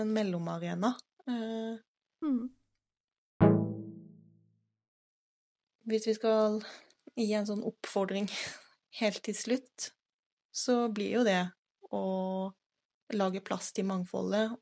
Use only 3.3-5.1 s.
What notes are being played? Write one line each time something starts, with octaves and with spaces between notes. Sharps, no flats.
A2 E3 G3 G#3